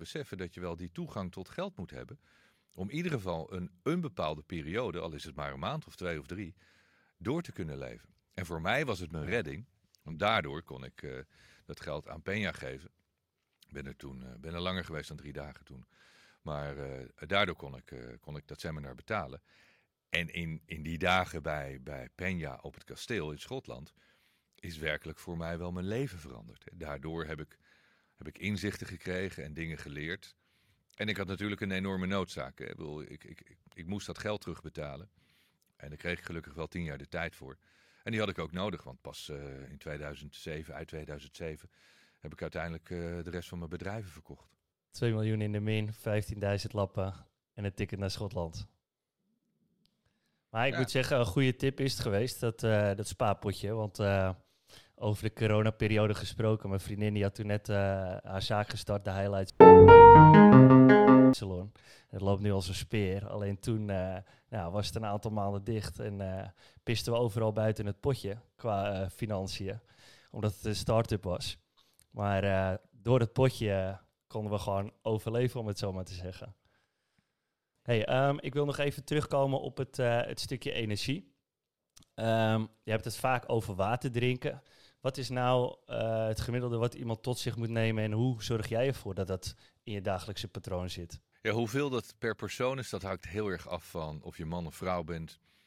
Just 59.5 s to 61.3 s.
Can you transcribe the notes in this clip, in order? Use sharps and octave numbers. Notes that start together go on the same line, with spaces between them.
F#2 A4
G1
A#4
G1
D#3
G#3
C3
C3
G#3
C3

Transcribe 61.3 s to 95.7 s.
Salon. Het loopt nu als een speer. Alleen toen nou, was het een aantal maanden dicht en pisten we overal buiten het potje qua financiën. Omdat het een start-up was. Maar door het potje konden we gewoon overleven, om het zo maar te zeggen. Hey, um, ik wil nog even terugkomen op het, het stukje energie. Um, je hebt het vaak over water drinken. Wat is nou uh, het gemiddelde wat iemand tot zich moet nemen en hoe zorg jij ervoor dat dat in je dagelijkse patroon zit? Ja, hoeveel dat per persoon is, dat hangt heel erg af van of je man of vrouw bent,